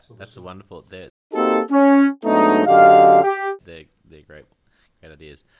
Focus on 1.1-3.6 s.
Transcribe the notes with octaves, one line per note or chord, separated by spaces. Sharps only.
A#3 C4 D#4 F#4 G4 A4
C#4
G#2 F#3 A3 B3 D4 D#4
F#2 D3 G4 D#5 F5
G4